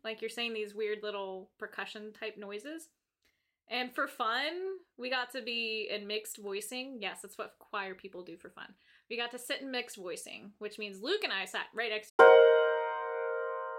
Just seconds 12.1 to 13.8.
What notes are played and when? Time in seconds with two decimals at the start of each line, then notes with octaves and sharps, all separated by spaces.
12.19 A#4 C5 D#5 F#5